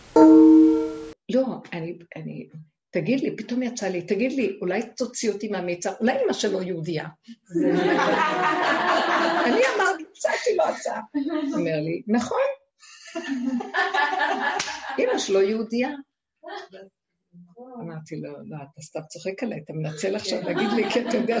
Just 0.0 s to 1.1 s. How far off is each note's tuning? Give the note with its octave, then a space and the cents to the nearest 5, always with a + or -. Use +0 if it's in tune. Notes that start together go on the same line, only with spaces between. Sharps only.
D#4 +30 A#4 -40